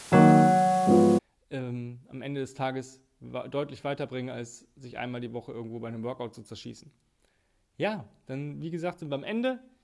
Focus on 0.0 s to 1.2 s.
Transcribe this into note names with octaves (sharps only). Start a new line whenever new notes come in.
D#3 F#3 A#3 D#4
G#2 F3 B3 F4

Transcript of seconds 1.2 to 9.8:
ähm, am Ende des Tages deutlich weiterbringen, als sich einmal die Woche irgendwo bei einem Workout zu zerschießen. Ja, dann wie gesagt sind wir am Ende.